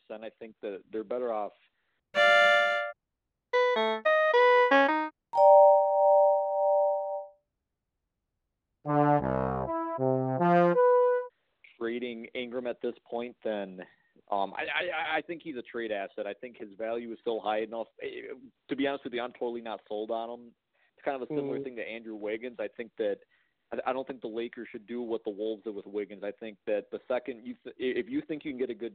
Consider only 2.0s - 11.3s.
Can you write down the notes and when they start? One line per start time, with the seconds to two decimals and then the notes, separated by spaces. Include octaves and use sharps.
2.16 D5 F5
3.53 B4
3.76 A3
4.05 D#5
4.33 B4
4.71 C#4
4.88 D#4
5.33 D5 G5 A#5
8.87 D3
9.20 C2
9.66 E4
9.98 C3
10.39 F3
10.74 B4